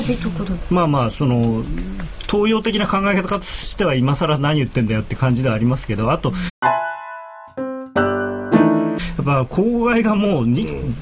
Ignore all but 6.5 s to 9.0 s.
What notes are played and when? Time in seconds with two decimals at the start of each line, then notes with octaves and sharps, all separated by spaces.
6.62 E5 G#5 A5 B5 C6 F#6
7.57 C4
7.96 G1 G4 D5 E6 F#6
8.52 D#3 E3 A3 D4 D#4